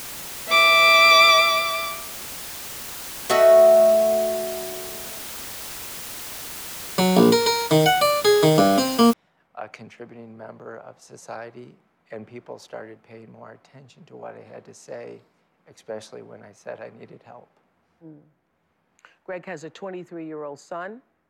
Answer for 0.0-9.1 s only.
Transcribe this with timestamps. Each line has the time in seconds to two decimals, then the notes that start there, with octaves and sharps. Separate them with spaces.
0.49 E5 D6
3.30 A3 F#4 D#5 E5
6.98 F#3
7.17 A#1
7.32 A#4
7.46 A#4
7.71 D#3
7.86 F#5
8.01 D5
8.25 G#4
8.43 D#3
8.58 G2
8.78 C4
8.99 A#3